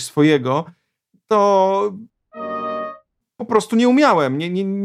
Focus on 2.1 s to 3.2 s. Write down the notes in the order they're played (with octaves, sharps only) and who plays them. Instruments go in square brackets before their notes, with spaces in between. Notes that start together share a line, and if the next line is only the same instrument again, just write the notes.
[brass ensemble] F#2 D3 G3 A#3 C#5 D#5